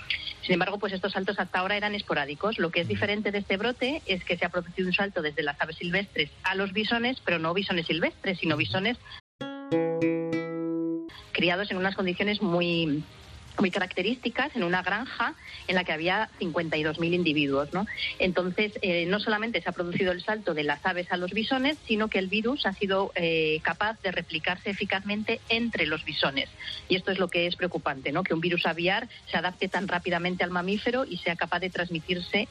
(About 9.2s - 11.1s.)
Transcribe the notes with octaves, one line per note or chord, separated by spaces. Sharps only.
C#4
E3
E3
E4